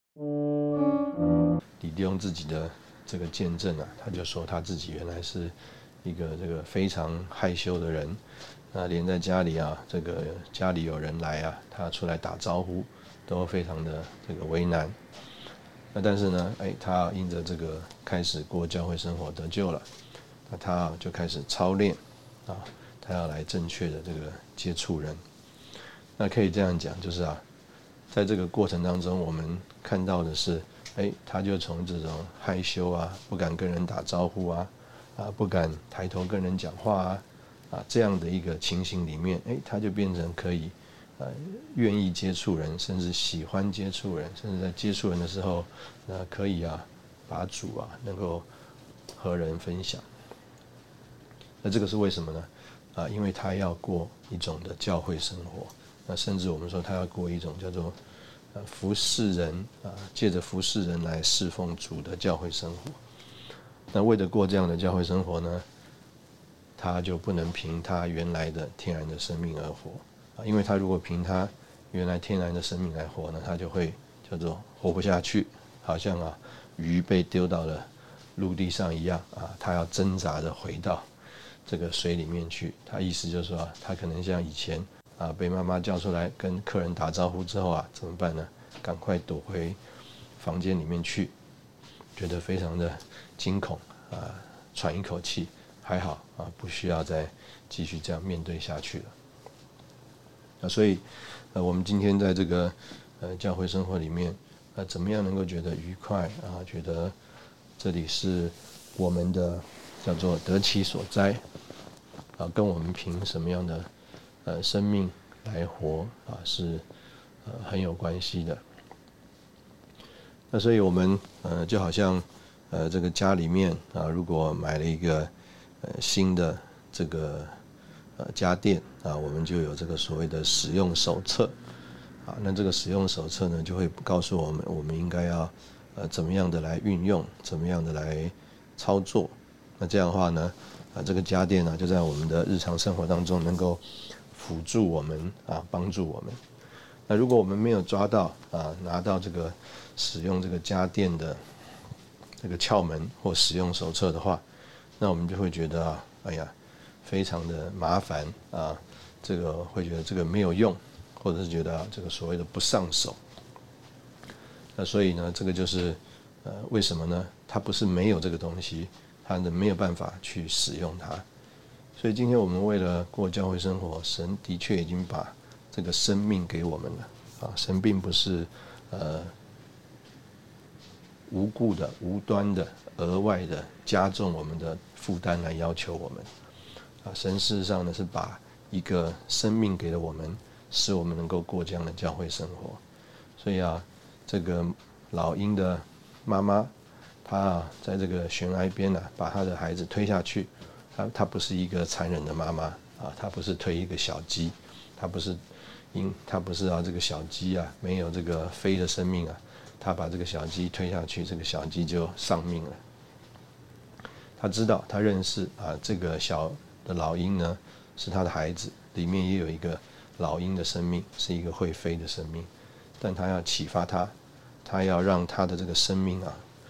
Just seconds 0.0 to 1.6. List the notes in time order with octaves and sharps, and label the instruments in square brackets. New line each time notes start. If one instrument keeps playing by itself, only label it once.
[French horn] D3
[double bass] C#4 D4
[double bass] E2 F3 [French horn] D4